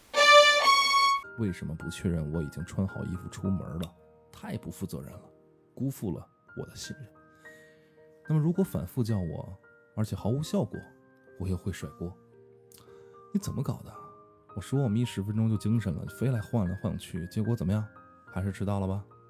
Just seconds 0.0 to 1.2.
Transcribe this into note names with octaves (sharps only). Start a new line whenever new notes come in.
D5
C#6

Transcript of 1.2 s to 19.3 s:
为什么不确认我已经穿好衣服出门了？太不负责任了，辜负了我的信任。那么如果反复叫我，而且毫无效果，我又会甩锅，你怎么搞的？我说我眯十分钟就精神了，非来晃来晃去，结果怎么样？还是迟到了吧？